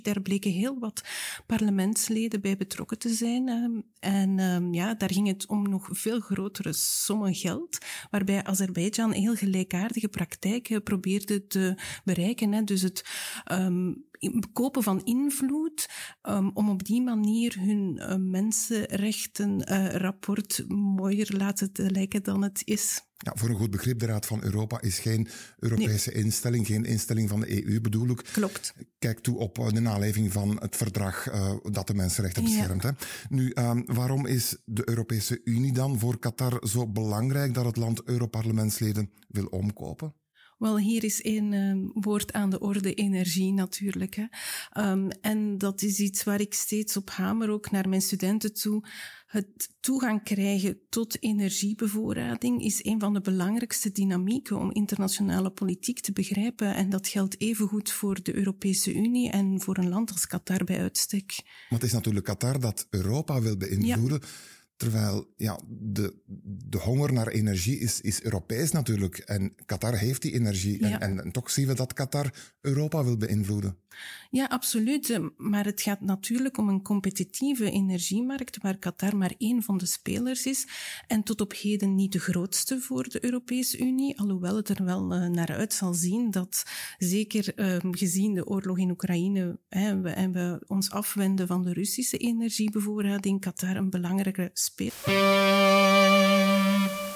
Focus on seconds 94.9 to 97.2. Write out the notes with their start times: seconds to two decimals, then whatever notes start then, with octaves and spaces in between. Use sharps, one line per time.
95.08 G3 D5